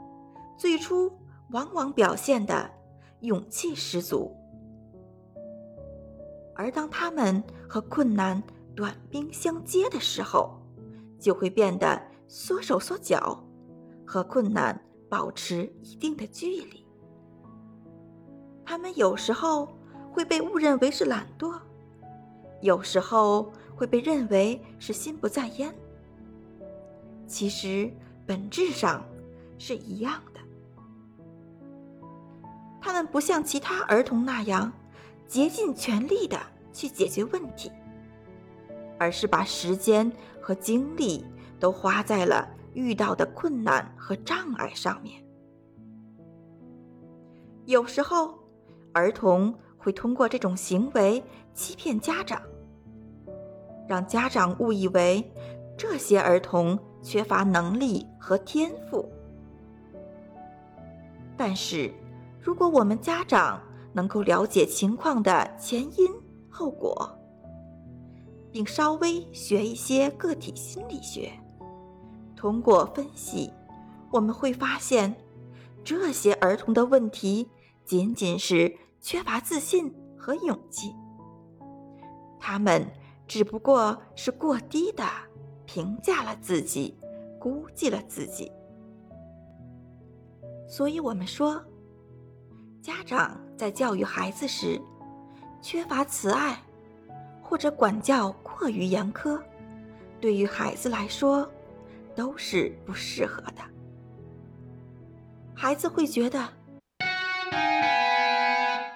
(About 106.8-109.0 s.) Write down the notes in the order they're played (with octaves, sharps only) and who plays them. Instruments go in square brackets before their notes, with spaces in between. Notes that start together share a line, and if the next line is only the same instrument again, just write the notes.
[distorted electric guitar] F#4 F#5
[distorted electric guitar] D#4 [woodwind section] F5 G5 G#5
[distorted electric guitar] B3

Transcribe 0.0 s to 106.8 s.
最初往往表现的勇气十足，而当他们和困难，短兵相接的时候，就会变得缩手缩脚，和困难保持一定的距离。他们有时候会被误认为是懒惰，有时候会被认为是心不在焉。其实本质上是一样的。他们不像其他儿童那样竭尽全力的去解决问题。而是把时间和精力都花在了遇到的困难和障碍上面。有时候，儿童会通过这种行为欺骗家长，让家长误以为这些儿童缺乏能力和天赋。但是，如果我们家长能够了解情况的前因后果，并稍微学一些个体心理学，通过分析，我们会发现，这些儿童的问题仅仅是缺乏自信和勇气。他们只不过是过低的评价了自己，估计了自己。所以，我们说，家长在教育孩子时，缺乏慈爱。或者管教过于严苛，对于孩子来说都是不适合的。孩子会觉得